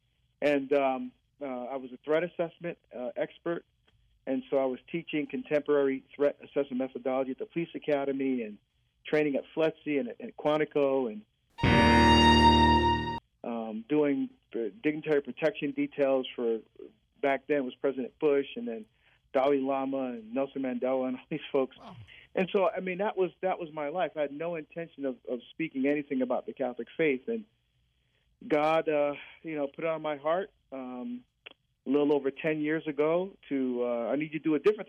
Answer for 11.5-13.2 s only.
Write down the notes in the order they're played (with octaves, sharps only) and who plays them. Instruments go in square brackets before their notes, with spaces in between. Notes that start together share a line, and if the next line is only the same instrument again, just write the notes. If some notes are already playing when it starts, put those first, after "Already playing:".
[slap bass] D#2 A#2 [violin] A#5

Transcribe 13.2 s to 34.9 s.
um, doing dignitary protection details for back then was President Bush and then Dalai Lama and Nelson Mandela and all these folks. Wow. And so, I mean, that was that was my life. I had no intention of, of speaking anything about the Catholic faith, and God, uh, you know, put it on my heart um, a little over ten years ago to uh, I need you to do a different